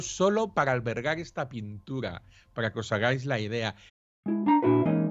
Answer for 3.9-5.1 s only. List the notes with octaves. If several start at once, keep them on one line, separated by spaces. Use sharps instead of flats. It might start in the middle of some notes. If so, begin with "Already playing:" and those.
G#3 E4
D4 A#5
A#2 D4 E4 F#4 B4
E3 G#3 A#3 C#4 D#4 D#5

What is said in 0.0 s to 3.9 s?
solo para albergar esta pintura, para que os hagáis la idea,